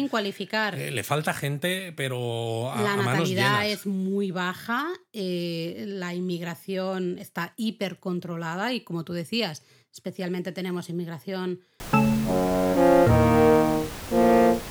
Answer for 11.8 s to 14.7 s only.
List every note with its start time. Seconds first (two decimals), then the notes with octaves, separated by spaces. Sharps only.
11.93 C#3 A3 E7
12.25 F#2
12.76 F3 C#4
13.06 E2 A#2 D#3 A#3
14.12 A2 F3 A#3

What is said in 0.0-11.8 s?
sin cualificar. eh, le falta gente, pero a, la a manos natalidad es muy baja, eh, la inmigración está hipercontrolada y como tú decías, especialmente tenemos inmigración